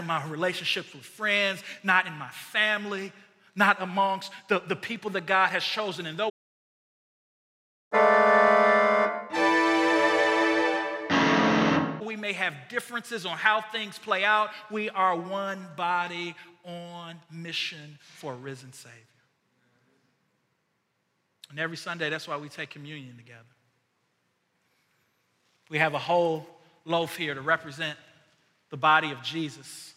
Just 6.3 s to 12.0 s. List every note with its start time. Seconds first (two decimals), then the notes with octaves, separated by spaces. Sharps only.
7.93 G#3 A3 A4 B4 D5 F5
9.33 E4 A4 B4 D5 G5 A5
11.11 F2 D#3 A3 C#4